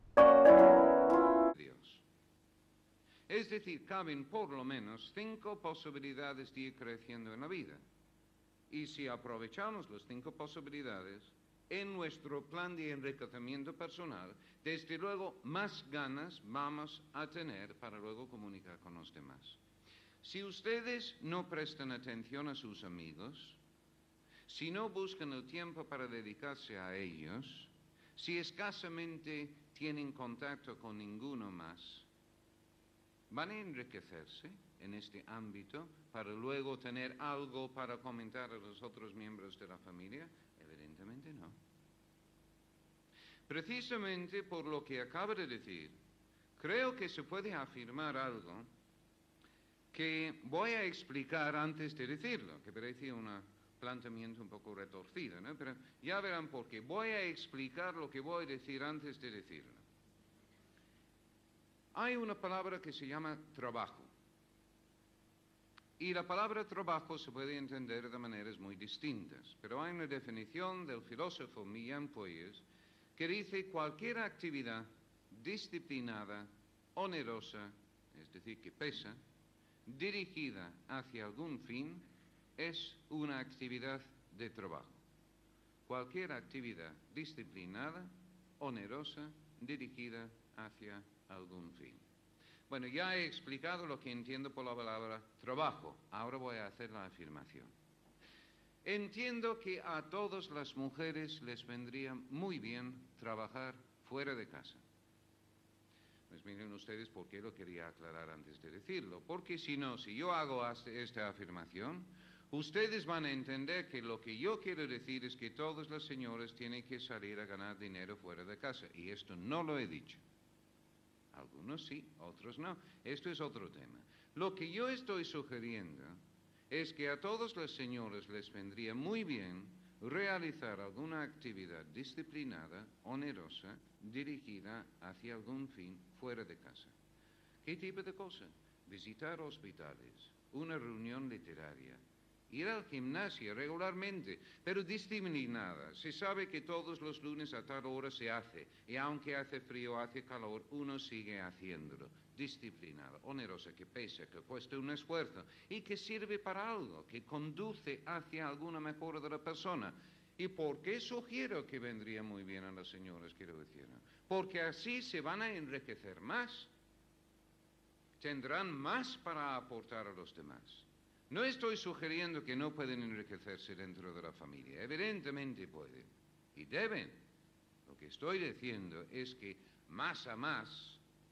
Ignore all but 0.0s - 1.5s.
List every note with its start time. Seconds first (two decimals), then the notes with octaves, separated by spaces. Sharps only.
0.17 A#3 C#4 F#4 D5 C#6
0.45 E3 F#3 E4 D5
0.58 B3 E4 A#4
1.10 E4 F4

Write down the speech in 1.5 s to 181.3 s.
Dios. Es decir, caben por lo menos cinco posibilidades de ir creciendo en la vida. Y si aprovechamos las cinco posibilidades en nuestro plan de enriquecimiento personal, desde luego más ganas vamos a tener para luego comunicar con los demás. Si ustedes no prestan atención a sus amigos, si no buscan el tiempo para dedicarse a ellos, si escasamente tienen contacto con ninguno más, ¿van a enriquecerse en este ámbito para luego tener algo para comentar a los otros miembros de la familia? Evidentemente no. Precisamente por lo que acabo de decir, creo que se puede afirmar algo que voy a explicar antes de decirlo, que parece una planteamiento un poco retorcido, ¿no? Pero ya verán por qué. Voy a explicar lo que voy a decir antes de decirlo. Hay una palabra que se llama trabajo. Y la palabra trabajo se puede entender de maneras muy distintas, pero hay una definición del filósofo Millán Pueyes que dice cualquier actividad disciplinada, onerosa, es decir, que pesa, dirigida hacia algún fin, es una actividad de trabajo. Cualquier actividad disciplinada, onerosa, dirigida hacia algún fin. Bueno, ya he explicado lo que entiendo por la palabra trabajo. Ahora voy a hacer la afirmación. Entiendo que a todas las mujeres les vendría muy bien trabajar fuera de casa. Pues miren ustedes por qué lo quería aclarar antes de decirlo. Porque si no, si yo hago esta afirmación, ustedes van a entender que lo que yo quiero decir es que todas las señoras tienen que salir a ganar dinero fuera de casa. Y esto no lo he dicho. Algunos sí, otros no. Esto es otro tema. Lo que yo estoy sugiriendo es que a todas las señoras les vendría muy bien realizar alguna actividad disciplinada, onerosa, dirigida hacia algún fin fuera de casa. ¿Qué tipo de cosa? Visitar hospitales, una reunión literaria, ir al gimnasio regularmente, pero disciplinada. Se sabe que todos los lunes a tal hora se hace, y aunque hace frío, hace calor, uno sigue haciéndolo. Disciplinada, onerosa, que pesa, que cuesta un esfuerzo y que sirve para algo, que conduce hacia alguna mejora de la persona. ¿Y por qué sugiero que vendría muy bien a las señoras, quiero decir? Porque así se van a enriquecer más, tendrán más para aportar a los demás. No estoy sugiriendo que no pueden enriquecerse dentro de la familia, evidentemente pueden y deben. Lo que estoy diciendo es que más a más